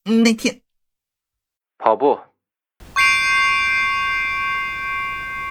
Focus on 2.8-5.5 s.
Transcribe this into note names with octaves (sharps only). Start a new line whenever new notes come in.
C#6 G6 C7 D7 F7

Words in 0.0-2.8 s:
那天跑步，